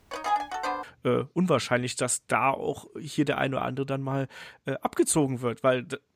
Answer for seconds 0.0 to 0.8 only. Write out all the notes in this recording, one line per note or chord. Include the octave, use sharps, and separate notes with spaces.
D#4 B4 C#5
B2 G#4 G#5
D4 G#5
F#4 A4
D3 B3 D4 C5